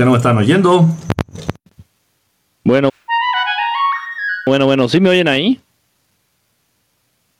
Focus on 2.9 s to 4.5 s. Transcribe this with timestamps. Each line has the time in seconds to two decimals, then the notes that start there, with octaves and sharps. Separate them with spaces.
3.08 A#5
3.21 B5
3.33 F#5
3.46 G#5
3.59 A#5
3.75 C#6
3.92 A#6
4.09 A#6
4.18 G#6
4.29 F#6